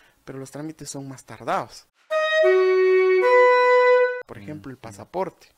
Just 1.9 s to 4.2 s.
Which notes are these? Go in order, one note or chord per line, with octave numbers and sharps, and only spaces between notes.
D#5
F#4
B4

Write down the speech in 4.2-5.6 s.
Por ejemplo, el pasaporte.